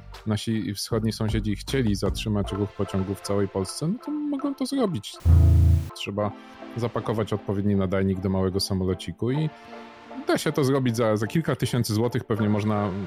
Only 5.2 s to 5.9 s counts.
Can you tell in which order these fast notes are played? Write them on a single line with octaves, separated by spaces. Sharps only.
E2 C#3 A2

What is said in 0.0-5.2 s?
nasi wschodni sąsiedzi chcieli zatrzymać ruch pociągów w całej Polsce, no to mogą to zrobić.